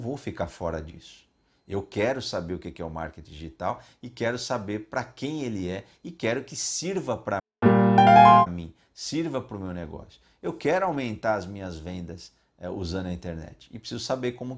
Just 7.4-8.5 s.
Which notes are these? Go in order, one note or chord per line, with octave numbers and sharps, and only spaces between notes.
A#2 G3
G5
F5
G#5
C6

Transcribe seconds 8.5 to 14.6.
mim, sirva para o meu negócio. Eu quero aumentar as minhas vendas é, usando a internet e preciso saber como